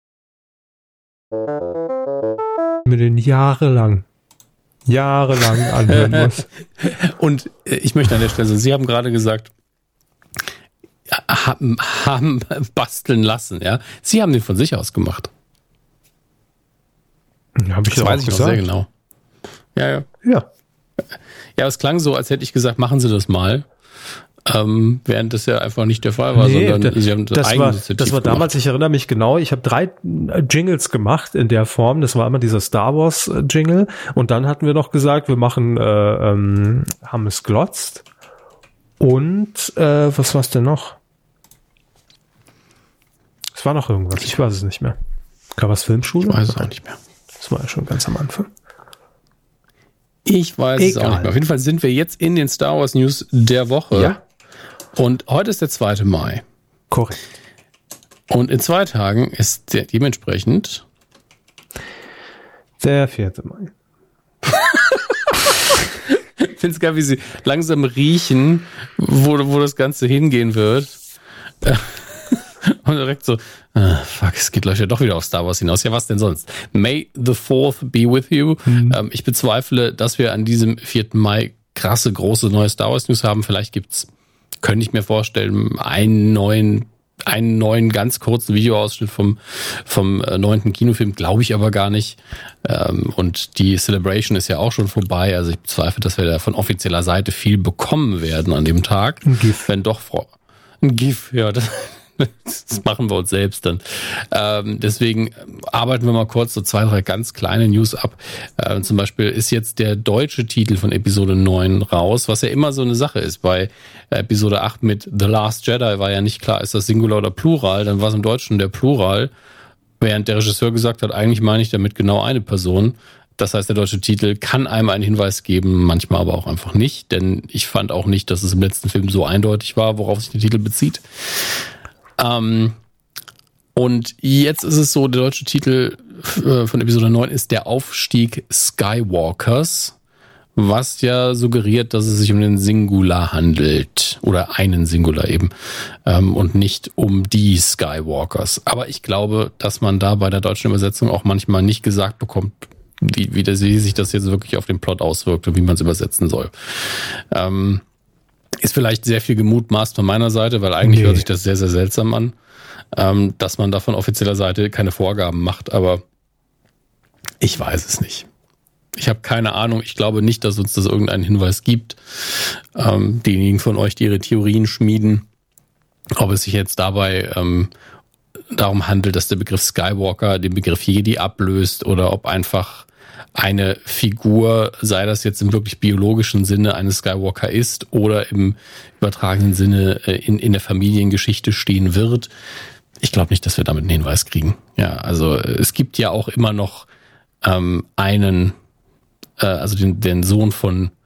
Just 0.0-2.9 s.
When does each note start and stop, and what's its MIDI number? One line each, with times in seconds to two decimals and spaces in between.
1.32 1.46 45
1.47 1.60 50
1.60 1.73 41
1.74 1.86 52
1.89 2.06 60
2.06 2.20 49
2.22 2.32 45
2.38 2.58 69
2.58 2.77 64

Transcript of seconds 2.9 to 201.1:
mir den jahrelang, jahrelang anhören muss. Und äh, ich möchte an der Stelle, sagen, Sie haben gerade gesagt, haben, haben basteln lassen, ja. Sie haben den von sich aus gemacht. Habe ich Das weiß ich noch sehr genau. Ja, ja. Ja. Ja, es klang so, als hätte ich gesagt, machen Sie das mal. Ähm, während das ja einfach nicht der Fall war, sondern da- Sie haben das, war, das war damals, ich erinnere mich genau, ich habe drei äh, Jingles gemacht in der Form. Das war immer dieser Star Wars äh, Jingle. Und dann hatten wir noch gesagt, wir machen, äh, ähm, haben es glotzt. Und äh, was war's denn noch? Es war noch irgendwas, ich weiß es nicht mehr. Gab's Filmschule? Ich weiß es auch nicht mehr. Das war ja schon ganz am Anfang. Ich weiß es auch Egal. nicht mehr. Auf jeden Fall sind wir jetzt in den Star Wars News der Woche. Ja. Und heute ist der 2. Mai. Korrekt. Und in zwei Tagen ist der, dementsprechend Der 4. Mai. Ich finde es geil, wie sie langsam riechen, wo, wo das Ganze hingehen wird. Und direkt so, ah, fuck, es geht gleich ja doch wieder auf Star Wars hinaus. Ja, was denn sonst? May the 4th be with you. Ähm, ich bezweifle, dass wir an diesem 4. Mai krasse, große neue Star Wars News haben. Vielleicht gibt's, könnte ich mir vorstellen, einen neuen einen neuen ganz kurzen Videoausschnitt vom vom äh, neunten Kinofilm, glaube ich aber gar nicht. Ähm, und die Celebration ist ja auch schon vorbei. Also ich bezweifle, dass wir da von offizieller Seite viel bekommen werden an dem Tag. Ein GIF. Wenn doch Frau. Ein GIF, ja. Das, das machen wir uns selbst dann. Ähm, deswegen arbeiten wir mal kurz so zwei, drei ganz kleine News ab. Ähm, zum Beispiel ist jetzt der deutsche Titel von Episode 9 raus, was ja immer so eine Sache ist. Bei Episode 8 mit The Last Jedi war ja nicht klar, ist das Singular oder Plural, dann war es im Deutschen der Plural, während der Regisseur gesagt hat, eigentlich meine ich damit genau eine Person. Das heißt, der deutsche Titel kann einem einen Hinweis geben, manchmal aber auch einfach nicht, denn ich fand auch nicht, dass es im letzten Film so eindeutig war, worauf sich der Titel bezieht. Ähm, und jetzt ist es so, der deutsche Titel äh, von Episode 9 ist der Aufstieg Skywalkers, was ja suggeriert, dass es sich um den Singular handelt oder einen Singular eben ähm, und nicht um die Skywalkers. Aber ich glaube, dass man da bei der deutschen Übersetzung auch manchmal nicht gesagt bekommt, wie, wie, das, wie sich das jetzt wirklich auf den Plot auswirkt und wie man es übersetzen soll. Ähm, ist vielleicht sehr viel gemutmaßt von meiner Seite, weil eigentlich Nee. hört sich das sehr, sehr seltsam an, ähm, dass man da von offizieller Seite keine Vorgaben macht, aber ich weiß es nicht. Ich habe keine Ahnung. Ich glaube nicht, dass uns das irgendeinen Hinweis gibt. Ähm, diejenigen von euch, die ihre Theorien schmieden, ob es sich jetzt dabei ähm, darum handelt, dass der Begriff Skywalker den Begriff Jedi ablöst oder ob einfach eine Figur, sei das jetzt im wirklich biologischen Sinne eine Skywalker ist oder im übertragenen Sinne äh, in, in der Familiengeschichte stehen wird. Ich glaube nicht, dass wir damit einen Hinweis kriegen. Ja, also äh, es gibt ja auch immer noch ähm, einen, äh, also den, den Sohn von